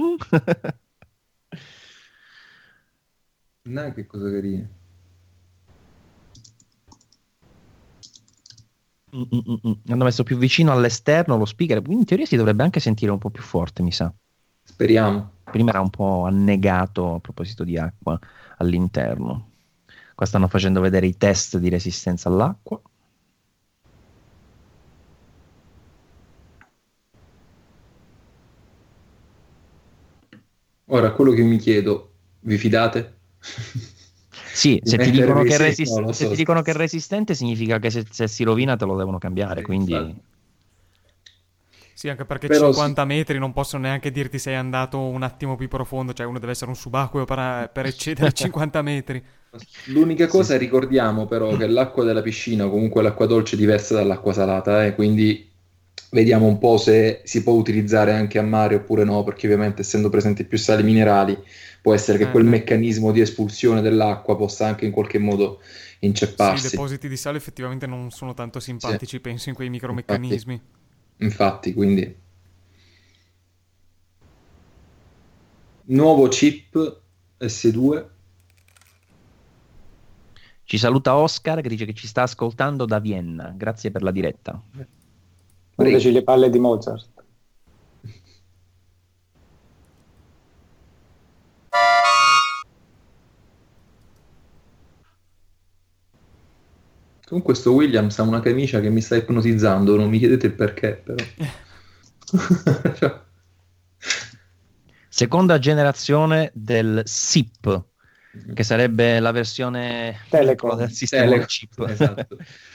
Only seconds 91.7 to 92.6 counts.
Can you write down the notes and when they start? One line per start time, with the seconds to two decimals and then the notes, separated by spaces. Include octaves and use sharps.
91.74 D5 F5 B5
92.04 C#6 D#6 F6